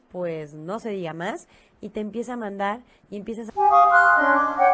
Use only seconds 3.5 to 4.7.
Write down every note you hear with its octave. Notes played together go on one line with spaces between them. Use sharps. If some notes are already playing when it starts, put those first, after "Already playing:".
G4 G#5
F5 C#6 D#6
C6 F6 F#6
C#4 D4 D#5 C6
D6
C#5 F#5 G5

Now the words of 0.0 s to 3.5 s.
pues no se diga más, y te empieza a mandar y empiezas